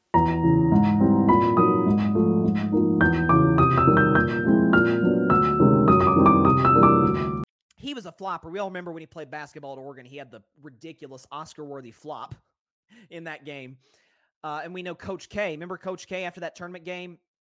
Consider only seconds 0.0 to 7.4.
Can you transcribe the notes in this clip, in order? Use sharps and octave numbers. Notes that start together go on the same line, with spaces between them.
E2 A#5
C#3 E3
G#2
E3 G3 C4
A#2 B5
F#3 A#3 D#4 D#6
G#2
F3 A3
G#2
F3 A#3 D#4
E2 G6
C#3 E3 D6
C3 D#6
E6
D#3 G3
G6
A#2 G6
F3 G#3 C4 E4
A#2 F6
F#3 B3 D4
D2 E6
C3 D#3 G#3 C#4
F#2 D#6
D#6
D6
D#3 G3 C4 E4
D6
C3 D#6
E6
E3 G3 A#3 D4
D6
D2